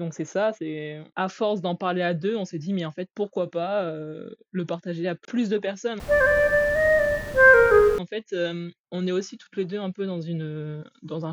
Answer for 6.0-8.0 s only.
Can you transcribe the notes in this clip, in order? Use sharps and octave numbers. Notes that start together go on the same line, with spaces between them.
D5
C5
D5
D5
D#5
D5
C5
A#4
G#4